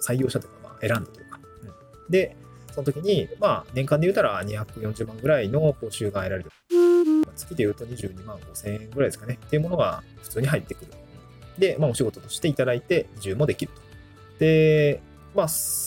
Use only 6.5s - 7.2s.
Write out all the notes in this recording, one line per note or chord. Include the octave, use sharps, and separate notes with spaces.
F4
D#4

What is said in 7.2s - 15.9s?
まあ月で言うと22万5千円ぐらいですかね。っていうものが普通に入ってくる。で、まあ、お仕事としていただいて、移住もできると。で、まあ、